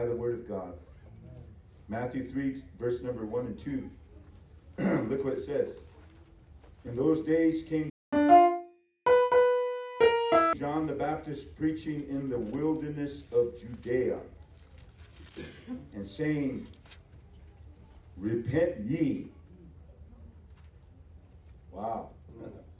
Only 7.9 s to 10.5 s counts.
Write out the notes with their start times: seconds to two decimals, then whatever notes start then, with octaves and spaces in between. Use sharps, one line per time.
8.12 D4
8.29 F4
9.06 B4
9.32 B4
10.00 A#4
10.32 E4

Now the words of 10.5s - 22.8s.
John the Baptist preaching in the wilderness of Judea and saying, Repent ye. Wow.